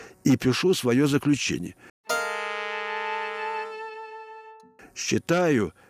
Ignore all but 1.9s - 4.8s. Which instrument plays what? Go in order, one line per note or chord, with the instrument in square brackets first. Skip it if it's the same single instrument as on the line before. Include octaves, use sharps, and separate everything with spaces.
[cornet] G#3 [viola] A4 A5 [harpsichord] A#4 D#5 F5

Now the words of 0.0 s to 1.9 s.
И пишу свое заключение.